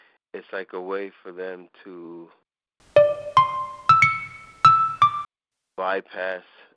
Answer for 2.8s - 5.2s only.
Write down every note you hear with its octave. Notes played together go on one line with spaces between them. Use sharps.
D5
C6
E6
C#7
E6
D6